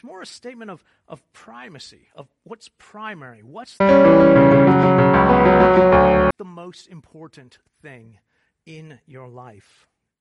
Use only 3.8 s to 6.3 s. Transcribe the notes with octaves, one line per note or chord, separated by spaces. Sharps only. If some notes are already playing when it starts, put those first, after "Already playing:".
Already playing: G3
C#4
E3
C#4
C#3
C#3
F#3
F#3
C#3
C#2
B3
F#3
F#3
F#3
D2